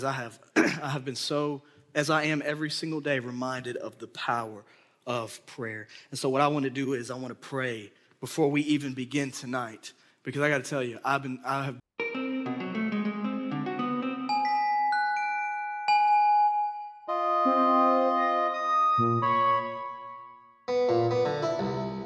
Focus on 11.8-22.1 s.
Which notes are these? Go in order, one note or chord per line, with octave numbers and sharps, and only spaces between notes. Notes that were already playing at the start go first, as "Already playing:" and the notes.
A#4
C4
B2
F#3
A3
G#3
G#3
C4
D3
F#4
B3
C4
G#5
B6
F#6
D7
G#5
F4 D#5
C4
A#6
D#6
A#2
C#5 B5 C#6
B3
A#2
B3
D3
E4
C2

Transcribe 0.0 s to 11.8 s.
I have, I have been so, as I am every single day, reminded of the power of prayer. And so, what I want to do is, I want to pray before we even begin tonight because I got to tell you, I've been, I have